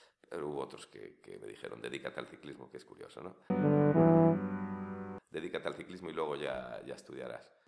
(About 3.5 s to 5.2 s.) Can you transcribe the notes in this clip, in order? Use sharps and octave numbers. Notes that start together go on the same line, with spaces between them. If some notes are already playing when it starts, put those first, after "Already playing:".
Already playing: G2 F#3 B3
D3
G2 E3 F#3 B3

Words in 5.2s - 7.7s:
Dedícate al ciclismo y luego ya, ya estudiarás.